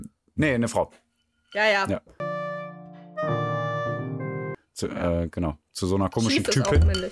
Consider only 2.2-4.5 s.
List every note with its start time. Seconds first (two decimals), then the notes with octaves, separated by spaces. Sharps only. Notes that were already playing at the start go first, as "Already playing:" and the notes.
Already playing: D3 F3 D5
3.17 D#5
3.22 D#3
3.28 A#2 D3 D5
3.86 A#2 D3
3.97 C3 D#3
4.20 D#3 G3 C5